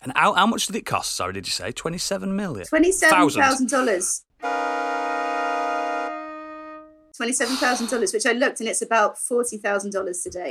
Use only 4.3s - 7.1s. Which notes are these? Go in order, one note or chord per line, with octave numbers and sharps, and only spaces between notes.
C#4 D#4 A#4 B4 F5